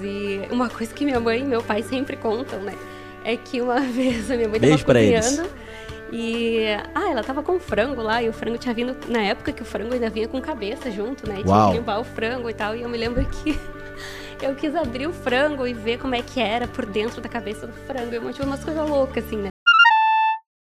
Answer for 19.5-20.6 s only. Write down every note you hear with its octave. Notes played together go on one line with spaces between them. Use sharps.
F6
E6
F6
A#5
A5